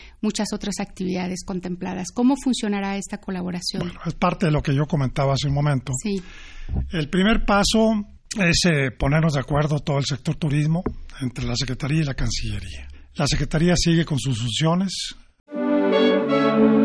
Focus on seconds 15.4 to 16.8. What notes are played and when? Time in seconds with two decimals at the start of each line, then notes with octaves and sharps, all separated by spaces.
15.52 G3 B3 D4
15.91 A4 C#5
16.29 D3 A3 C#4 C#5 E5